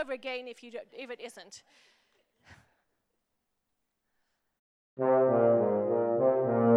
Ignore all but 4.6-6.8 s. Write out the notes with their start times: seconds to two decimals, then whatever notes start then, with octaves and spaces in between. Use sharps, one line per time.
5.00 C3
5.29 A#2
5.58 G#2
5.88 A#2
6.18 C3
6.46 A#2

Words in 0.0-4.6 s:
over again if, you if it isn't.